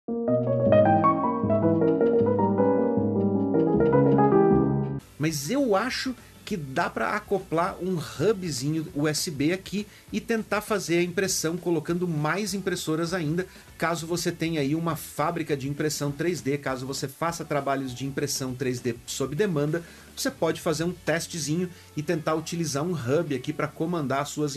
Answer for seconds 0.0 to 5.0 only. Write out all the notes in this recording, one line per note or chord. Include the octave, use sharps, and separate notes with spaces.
A#3
B2 D#5
A#3 C#5
C#5
G#2
D#5
E3 G5
C#4 C#6
A#3 B5
G#2
E5
E3 B4
C#4 A#4
A#3 A#4
A#4
G#2
B4
G3 A#5
C#4 B4
A#3
G#2
G3
C#4
E3 A#4
G#4
C#2
A#4
C#3 B4
A#4
G#3
G#4
E3 G4
C#2
C#3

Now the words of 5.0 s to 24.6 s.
mas eu acho que dá para acoplar um hubzinho USB aqui e tentar fazer a impressão colocando mais impressoras ainda, caso você tenha aí uma fábrica de impressão 3D, caso você faça trabalhos de impressão 3D sob demanda, você pode fazer um testezinho e tentar utilizar um hub aqui para comandar as suas